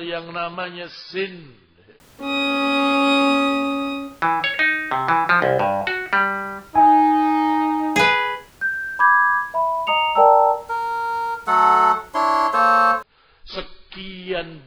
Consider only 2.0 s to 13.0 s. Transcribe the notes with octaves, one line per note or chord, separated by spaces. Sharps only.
C#4 D#6
E3
C#5
D#4
C3
E3
F3
C2
G2
F#4
G3
D#4 G#5
G#4 B4
G6
B5 D6 G6 G#6
E5 B5
D#5 A#5 D#6 C#7 F7
A#4 D5 G5 A5 A#5 E6
A#4
F#3 A3 A4 F#5
D4 E4 C#5 C6
A#3 A4 C5 C#5